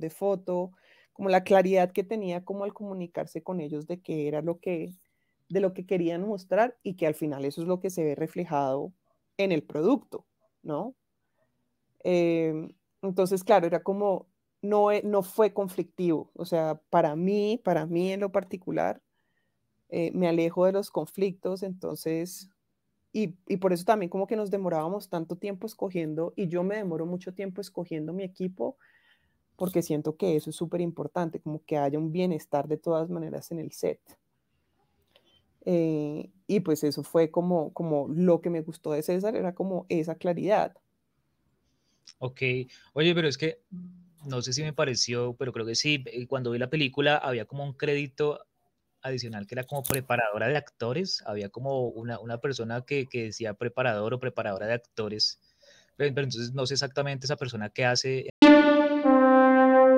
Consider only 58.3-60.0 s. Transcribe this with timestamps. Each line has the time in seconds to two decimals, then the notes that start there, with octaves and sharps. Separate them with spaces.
58.42 D4
59.05 C4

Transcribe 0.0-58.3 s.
de foto, como la claridad que tenía como al comunicarse con ellos de qué era lo que, de lo que querían mostrar y que al final eso es lo que se ve reflejado en el producto, ¿no? Eh, entonces, claro, era como no, e, no fue conflictivo. O sea, para mí, para mí en lo particular, eh, me alejo de los conflictos, entonces, y, por eso también como que nos demorábamos tanto tiempo escogiendo, y yo me demoro mucho tiempo escogiendo mi equipo, porque siento que eso es súper importante, como que haya un bienestar de todas maneras en el set. Eh, y pues eso fue como, como lo que me gustó de César, era como esa claridad. Ok, oye, pero es que no sé si me pareció, pero creo que sí, eh, cuando vi la película había como un crédito adicional que era como preparadora de actores, había como una, persona que, decía preparador o preparadora de actores, pero, entonces no sé exactamente esa persona qué hace